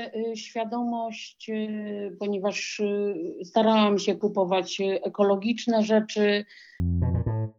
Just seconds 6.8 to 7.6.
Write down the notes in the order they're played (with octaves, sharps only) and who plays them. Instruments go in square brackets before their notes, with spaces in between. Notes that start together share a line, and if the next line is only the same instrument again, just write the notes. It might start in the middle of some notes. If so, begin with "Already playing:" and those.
Already playing: [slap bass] F2
B2
A#2
A2